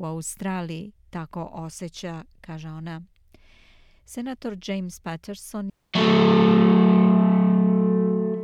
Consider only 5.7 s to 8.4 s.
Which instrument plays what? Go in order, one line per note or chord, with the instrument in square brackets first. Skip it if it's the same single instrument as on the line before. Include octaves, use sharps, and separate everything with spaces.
[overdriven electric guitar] F#3 A3